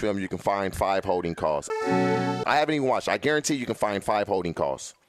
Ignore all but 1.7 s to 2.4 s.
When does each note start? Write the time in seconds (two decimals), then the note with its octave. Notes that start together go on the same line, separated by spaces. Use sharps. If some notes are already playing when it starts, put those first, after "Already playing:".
Already playing: A4
1.81 B2 F#3 C#4 F#4 A4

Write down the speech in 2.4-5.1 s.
I haven't even watched. I guarantee you can find five holding calls.